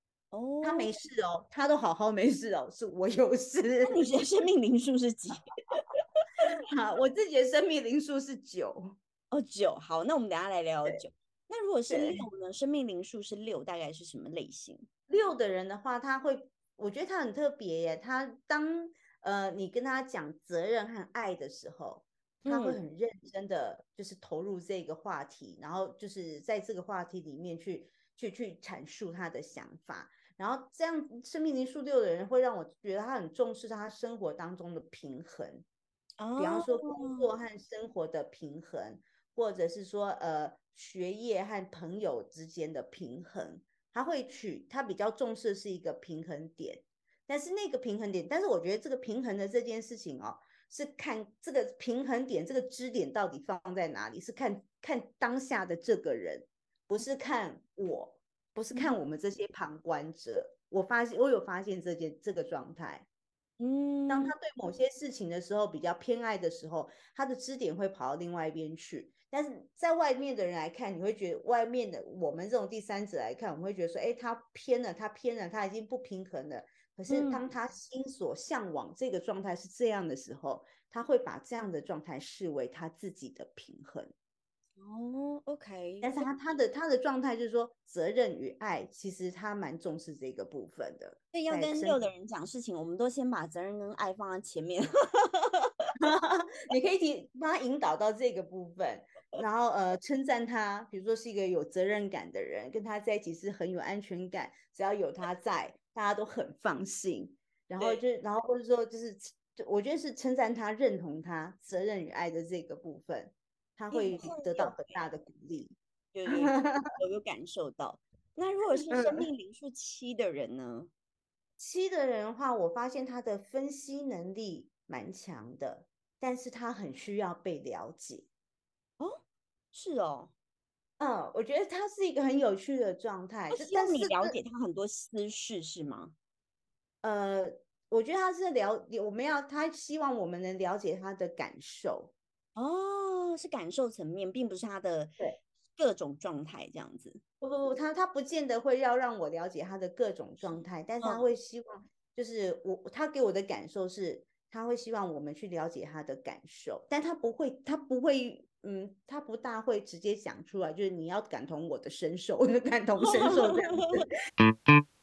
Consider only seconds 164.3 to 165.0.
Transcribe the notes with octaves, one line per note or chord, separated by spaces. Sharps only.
A2
D3